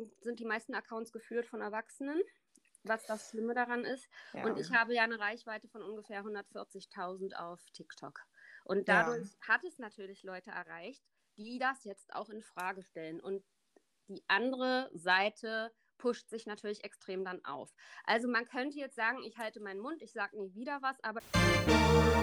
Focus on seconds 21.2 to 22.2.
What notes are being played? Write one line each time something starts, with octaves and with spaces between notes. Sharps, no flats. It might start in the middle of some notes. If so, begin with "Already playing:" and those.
G1 G#2 F3 C5 D5 C7
D#2 D#3 A3 A#4 A5 D6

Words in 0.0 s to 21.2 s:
sind die meisten Accounts geführt von Erwachsenen, was das Schlimme daran ist. Ja. Und ich habe ja eine Reichweite von ungefähr 140.000 auf TikTok. Und dadurch ja. hat es natürlich Leute erreicht, die das jetzt auch in Frage stellen. Und die andere Seite pusht sich natürlich extrem dann auf. Also man könnte jetzt sagen, ich halte meinen Mund, ich sage nie wieder was, aber